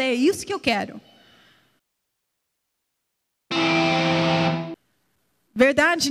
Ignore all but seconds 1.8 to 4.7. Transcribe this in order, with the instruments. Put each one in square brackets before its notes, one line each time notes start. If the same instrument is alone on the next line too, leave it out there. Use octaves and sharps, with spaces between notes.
[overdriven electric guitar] E2 C4 [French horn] E4